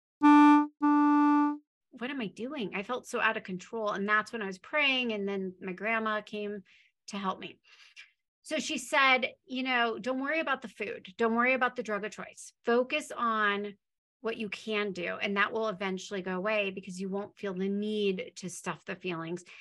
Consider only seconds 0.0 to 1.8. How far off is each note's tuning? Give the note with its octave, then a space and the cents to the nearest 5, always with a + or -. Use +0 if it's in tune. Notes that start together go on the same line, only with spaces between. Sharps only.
D4 +5
D4 +0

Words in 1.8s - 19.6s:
what am i doing? I felt so out of control and that's when i was praying and then my grandma came to help me. So she said you know don't worry about the food. Don't worry about the drug of choice. Focus on what you can do and that will eventually go away because you won't feel the need to stuff the feelings.